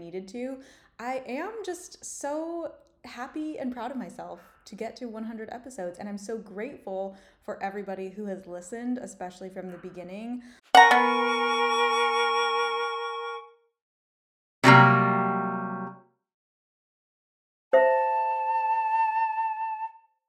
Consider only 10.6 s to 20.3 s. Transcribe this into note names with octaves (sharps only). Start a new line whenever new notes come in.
A#4 F#5 G#5 A#5 C#6
B3
C3 F#3 G3 A#3
C5 E5 A5